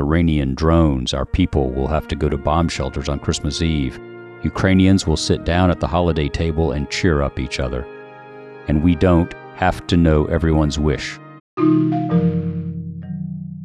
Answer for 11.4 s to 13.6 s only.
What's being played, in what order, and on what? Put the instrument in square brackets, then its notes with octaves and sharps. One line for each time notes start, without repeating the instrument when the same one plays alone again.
[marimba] C3 E3 G#3 [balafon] D#4 F4 F#4
[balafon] F5
[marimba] F#2 [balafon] E3 F3 A#4
[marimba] D#3 F#3